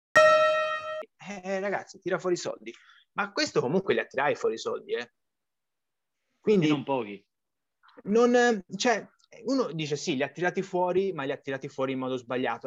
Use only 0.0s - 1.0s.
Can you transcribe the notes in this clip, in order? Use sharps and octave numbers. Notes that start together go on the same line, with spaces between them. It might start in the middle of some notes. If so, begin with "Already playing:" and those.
D#5 E6 A#6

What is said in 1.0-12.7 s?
Eh, eh, ragazzi, tira fuori i soldi. Ma questo comunque li attirai fuori i soldi, eh. E Quindi non pochi. non, cioè, uno dice sì, li ha tirati fuori, ma li ha tirati fuori in modo sbagliato.